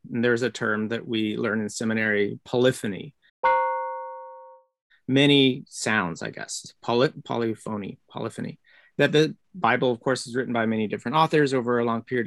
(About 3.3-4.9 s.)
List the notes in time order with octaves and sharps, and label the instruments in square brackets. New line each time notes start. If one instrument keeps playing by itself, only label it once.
[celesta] C5 A#5 C#6 F#6 C7